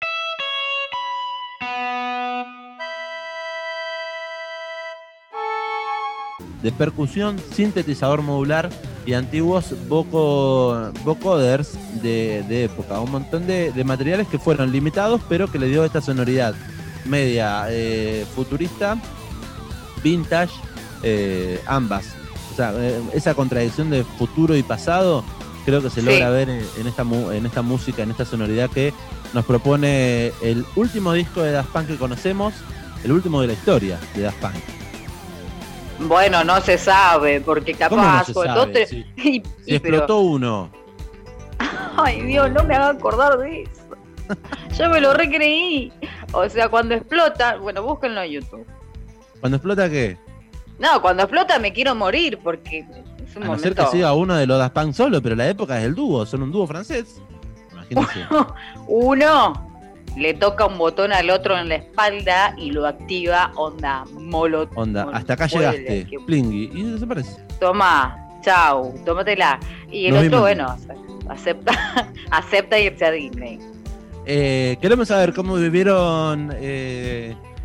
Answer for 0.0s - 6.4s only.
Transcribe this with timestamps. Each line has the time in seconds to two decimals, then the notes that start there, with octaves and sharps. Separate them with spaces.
0.03 E5
0.40 C#5
0.93 B5
1.62 B3
2.79 E5 B5 G6
5.34 A4 G#5 C#6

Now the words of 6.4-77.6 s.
de percusión, sintetizador modular y antiguos voco- vocoders de, de época. Un montón de, de materiales que fueron limitados, pero que le dio esta sonoridad media eh, futurista, vintage, eh, ambas. O sea, eh, esa contradicción de futuro y pasado creo que se Sí. logra ver en, en esta, mu- en esta música, en esta sonoridad que nos propone el último disco de Daft Punk que conocemos, el último de la historia de Daft Punk. Bueno, no se sabe, porque ¿Cómo no capaz, sabe? y- Si y pero- explotó uno. Ay, Dios, no me haga acordar de eso. Yo me lo recreí. O sea, cuando explota, bueno, búsquenlo en YouTube. ¿Cuando explota qué? No, cuando explota me quiero morir porque es un A no ser momento. que siga uno de los Daft Punk solo, pero la época es el dúo, son un dúo francés. Imagínense. Uno le toca un botón al otro en la espalda y lo activa, onda, molot. Onda, hasta acá llegaste, que- plingui, y desaparece. Toma, chau, tómatela. Y el Nos otro, bueno, acepta, acepta irse a Disney. Eh, queremos saber cómo vivieron eh,